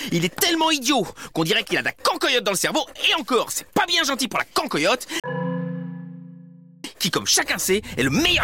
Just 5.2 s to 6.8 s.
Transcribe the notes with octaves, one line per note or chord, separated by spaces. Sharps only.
D3 F3 C4